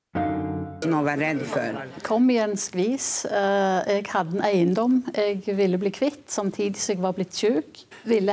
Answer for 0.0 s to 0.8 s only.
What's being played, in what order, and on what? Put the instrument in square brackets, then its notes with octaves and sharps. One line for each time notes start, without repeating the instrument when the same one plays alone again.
[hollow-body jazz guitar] F#2 D3 D#4 F5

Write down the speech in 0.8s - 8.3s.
ikke noe å være redd for. Kom i en skvis. Eh, jeg hadde en eiendom jeg ville bli kvitt, samtidig som jeg var blitt syk. Ville